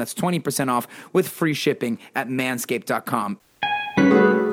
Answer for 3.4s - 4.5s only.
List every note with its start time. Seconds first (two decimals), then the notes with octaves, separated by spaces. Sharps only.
3.63 G#5
3.97 G3 C#4 B4 C#5 B6
4.11 A3 F#4 G#4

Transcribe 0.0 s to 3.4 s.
That's 20% off with free shipping at manscaped.com.